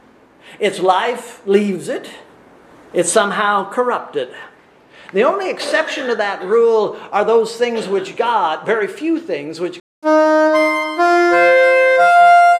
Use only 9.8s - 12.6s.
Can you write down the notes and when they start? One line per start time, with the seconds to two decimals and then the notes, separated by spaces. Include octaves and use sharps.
10.05 D#4
10.54 C6
10.98 F4
11.31 C5
11.98 F5